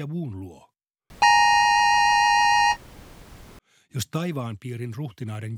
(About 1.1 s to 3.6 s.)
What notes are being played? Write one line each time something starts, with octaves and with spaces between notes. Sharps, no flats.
G#5 A#5 A#6